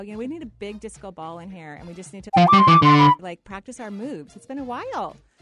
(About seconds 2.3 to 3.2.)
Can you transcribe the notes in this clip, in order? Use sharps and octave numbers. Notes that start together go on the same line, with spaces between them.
G5
F3 F5
D6
G3
C6
E3 D6
D3 C6
B5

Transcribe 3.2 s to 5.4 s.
like practice our moves. It's been a while.